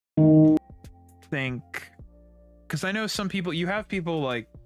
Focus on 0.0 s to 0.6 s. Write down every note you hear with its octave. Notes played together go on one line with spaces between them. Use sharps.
D#3